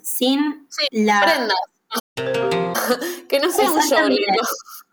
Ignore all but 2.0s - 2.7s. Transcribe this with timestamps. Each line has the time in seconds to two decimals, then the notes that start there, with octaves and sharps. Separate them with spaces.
2.17 C3 A#4
2.27 C5
2.34 A#3 A#4
2.43 G4
2.51 F3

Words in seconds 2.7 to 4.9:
que no sea un show lindo.